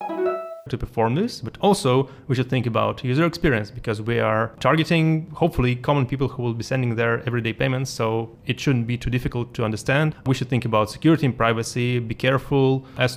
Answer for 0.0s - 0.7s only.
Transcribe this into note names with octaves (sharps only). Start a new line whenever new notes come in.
G#5
E4
F#4
E5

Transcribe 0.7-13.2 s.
to perform this. But also, we should think about user experience because we are targeting, hopefully, common people who will be sending their everyday payments. So it shouldn't be too difficult to understand. We should think about security and privacy, be careful as